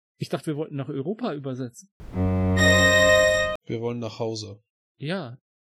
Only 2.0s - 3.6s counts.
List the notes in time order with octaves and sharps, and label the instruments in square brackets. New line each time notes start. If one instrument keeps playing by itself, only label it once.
[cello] F#2
[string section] C5 A#6 [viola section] D#5